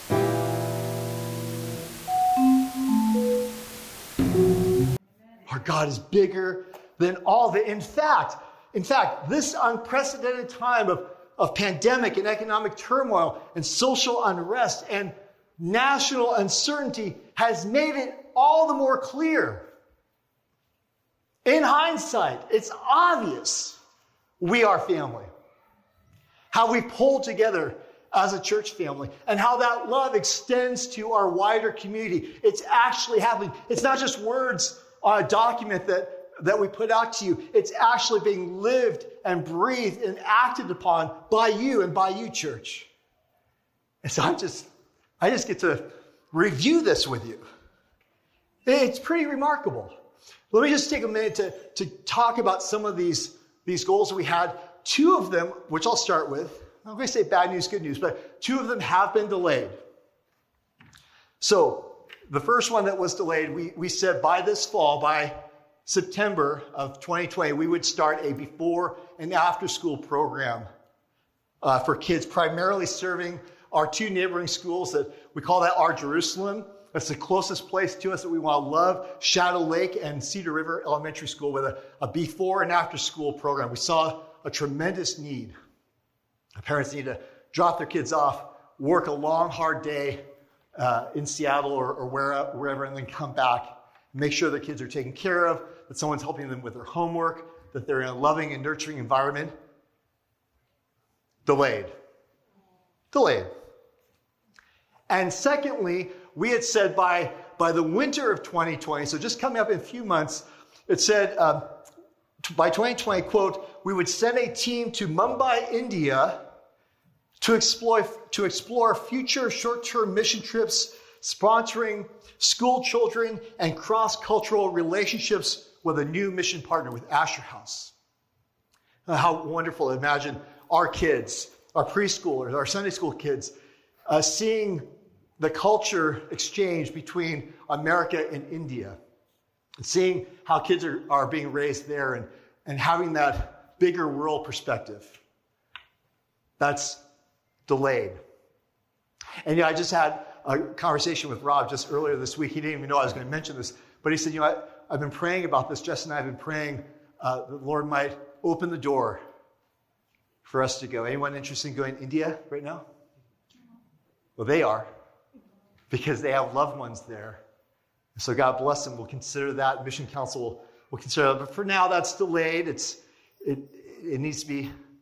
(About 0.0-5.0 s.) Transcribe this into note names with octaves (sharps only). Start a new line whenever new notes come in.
A#2 E3 E4 G4
F#5
C4
A3
B4
E1 A1 F3 F#3 C4
F#4
D#2 C3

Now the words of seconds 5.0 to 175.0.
Our God is bigger than all of it. In fact, in fact, this unprecedented time of, of pandemic and economic turmoil and social unrest and national uncertainty has made it all the more clear. In hindsight, it's obvious we are family. How we pull together as a church family and how that love extends to our wider community. It's actually happening. It's not just words on a document that, that we put out to you. It's actually being lived and breathed and acted upon by you and by you, church. And so I'm just, I just get to review this with you. It's pretty remarkable. Let me just take a minute to, to talk about some of these, these goals we had. Two of them, which I'll start with, I'm going to say bad news, good news, but two of them have been delayed. So, the first one that was delayed, we, we said by this fall, by September of 2020, we would start a before and after school program uh, for kids, primarily serving our two neighboring schools that we call that our Jerusalem. That's the closest place to us that we want to love, Shadow Lake and Cedar River Elementary School with a, a before and after school program. We saw a tremendous need. Parents need to drop their kids off, work a long, hard day uh, in Seattle or, or wherever, wherever, and then come back. Make sure their kids are taken care of, that someone's helping them with their homework, that they're in a loving and nurturing environment. Delayed. Delayed. And secondly, we had said by, by the winter of 2020, so just coming up in a few months, it said uh, by 2020, quote, we would send a team to Mumbai, India to explore, to explore future short-term mission trips, sponsoring school children and cross-cultural relationships with a new mission partner with Asher House. How wonderful. Imagine our kids, our preschoolers, our Sunday school kids, uh, seeing the culture exchange between America and India, seeing how kids are, are being raised there and, and having that bigger world perspective. That's delayed. And yeah, I just had a conversation with Rob just earlier this week. He didn't even know I was going to mention this, but he said, you know, I, have been praying about this. Jess and I have been praying uh, the Lord might open the door for us to go. Anyone interested in going to India right now? Well, they are because they have loved ones there. So God bless them. We'll consider that. Mission Council will, will consider that. But for now, that's delayed. It's, it, it needs to be